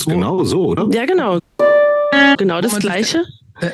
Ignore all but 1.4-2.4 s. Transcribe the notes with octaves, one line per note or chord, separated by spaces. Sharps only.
D5
C#4